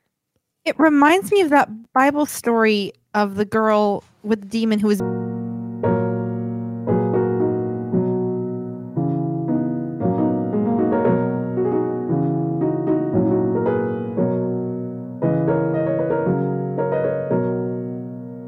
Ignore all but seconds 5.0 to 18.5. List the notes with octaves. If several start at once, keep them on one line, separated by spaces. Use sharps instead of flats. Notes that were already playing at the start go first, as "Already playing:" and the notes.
Already playing: A#2 F#3 F#4 A#4
A#2 F#3 A#4 C#5
A#2 F#3 G#4 B4
F#4 A#4
D#4 F#4
B2 F#3
C#3 E3
B3 D#4
A#2 F#3 A#3 C#4
B3 D#4
G#3
A#3
D#4 F#4
A#4 C#5
B2 F#3 A#4 C#5
F#4
G#4
D#4 F#4
C#3 E3
D#4 F#4
D#4 F#4
A#2 F#3 C#4 E4
E4
D#4 F#4
A#4
G#4 B4
B2 F#3 A#4 C#5
C#3 E3 B4 D#5
A#4 C#5
D#5
C#5
B4
A#4 C#5
C#3 F#3
A#4 C#5
B4 D#5
A#4 C#5
B2 F#3 A#4 C#5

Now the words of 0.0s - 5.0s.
It reminds me of that Bible story of the girl with the demon who was